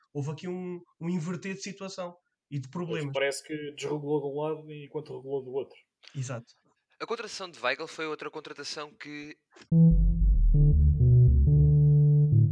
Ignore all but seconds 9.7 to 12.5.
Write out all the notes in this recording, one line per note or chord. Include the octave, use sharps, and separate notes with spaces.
E3
F#1
G1
D#1
D3
D2
B2
C#2
D3
A2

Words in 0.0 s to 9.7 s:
Houve aqui um, um inverter de situação e de problemas. Parece que desregulou de um lado enquanto regulou do outro. Exato. A contratação de Weigl foi outra contratação que